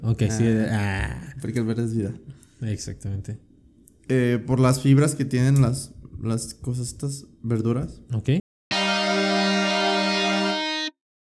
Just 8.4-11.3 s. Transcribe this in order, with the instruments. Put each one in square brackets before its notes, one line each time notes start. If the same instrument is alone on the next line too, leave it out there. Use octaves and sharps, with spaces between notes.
[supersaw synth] G3 F5 [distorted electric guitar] D#4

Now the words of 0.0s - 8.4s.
Ok, Ah, sí. Ah, Porque el verde es vida. exactamente. Eh, por las fibras que tienen las las cosas estas, verduras, Ok.